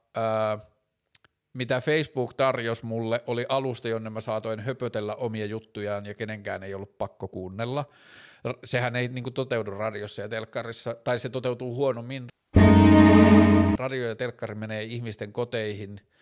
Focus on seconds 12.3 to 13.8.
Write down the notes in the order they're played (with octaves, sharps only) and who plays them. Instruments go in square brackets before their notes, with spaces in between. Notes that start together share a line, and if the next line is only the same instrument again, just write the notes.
[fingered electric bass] F#2 [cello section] G#3 A3 D#4